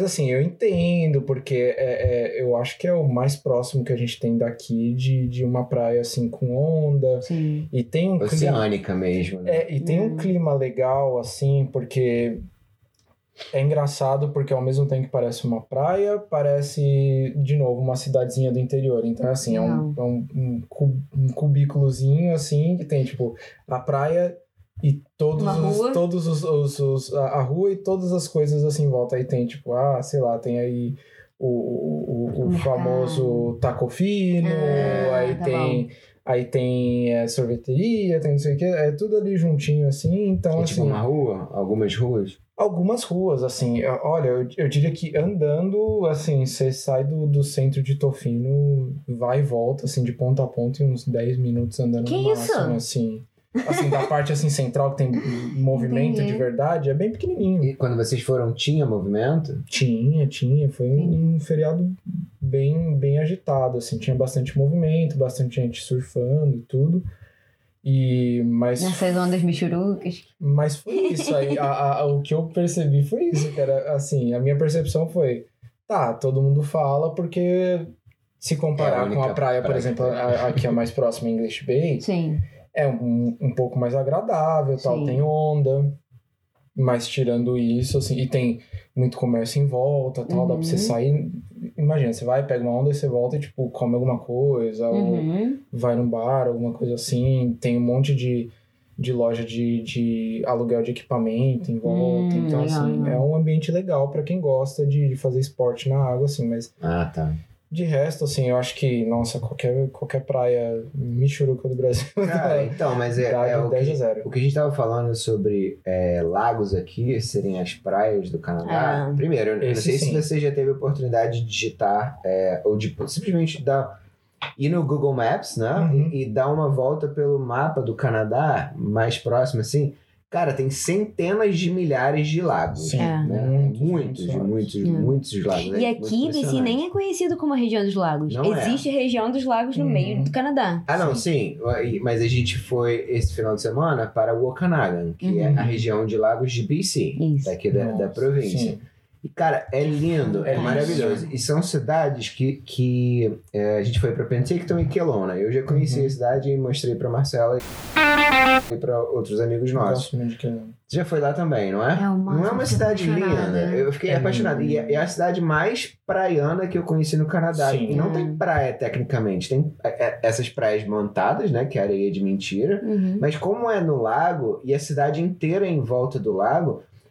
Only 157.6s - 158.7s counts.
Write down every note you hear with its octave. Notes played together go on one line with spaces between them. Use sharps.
D#4
D4
D4
C4
C4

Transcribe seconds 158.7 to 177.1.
e para outros amigos nossos. Gosto muito de já foi lá também, não é? É uma- não é uma cidade linda. Eu fiquei É apaixonado. E é, é a cidade mais praiana que eu conheci no Canadá. Sim. E não tem praia, tecnicamente. Tem é, é, essas praias montadas, né? Que é areia de mentira. Uhum. Mas como é no lago e a cidade inteira é em volta do lago,